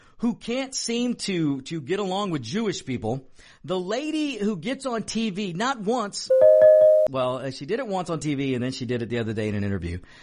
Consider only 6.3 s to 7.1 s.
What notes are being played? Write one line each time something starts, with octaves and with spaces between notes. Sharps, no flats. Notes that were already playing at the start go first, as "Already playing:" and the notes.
Already playing: C5
D#5
D#5
D#5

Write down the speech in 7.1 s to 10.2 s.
well, uh, she did it once on TV and then she did it the other day in an interview,